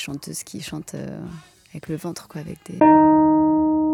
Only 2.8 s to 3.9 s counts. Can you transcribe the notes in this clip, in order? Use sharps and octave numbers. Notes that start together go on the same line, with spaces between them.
D#4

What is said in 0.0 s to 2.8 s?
chanteuses qui chantent avec le ventre, quoi, avec